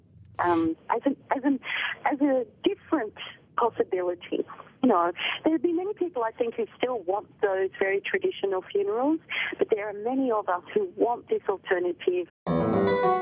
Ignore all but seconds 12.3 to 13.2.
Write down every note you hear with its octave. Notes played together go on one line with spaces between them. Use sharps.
E2
A2
G2
B4
F#4